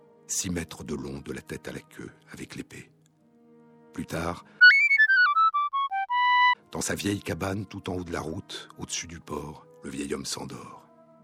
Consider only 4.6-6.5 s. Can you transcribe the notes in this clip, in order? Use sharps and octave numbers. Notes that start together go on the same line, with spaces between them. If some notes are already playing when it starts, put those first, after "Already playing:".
F#6
C#7
D7
C#7
A6
G6
F#6
D6
E6
D6
C#6
G5
B5